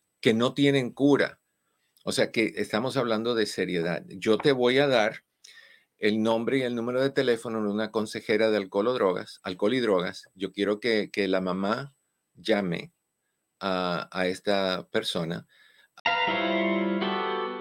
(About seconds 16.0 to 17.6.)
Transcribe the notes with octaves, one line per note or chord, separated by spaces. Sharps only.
B4 F5 A#5
G3 E4 F4 C5 C#5
B3 F#4 G4 A4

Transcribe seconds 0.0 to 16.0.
que no tienen cura. O sea que estamos hablando de seriedad. Yo te voy a dar el nombre y el número de teléfono de una consejera de alcohol o drogas, alcohol y drogas. Yo quiero que, la mamá llame a, esta persona,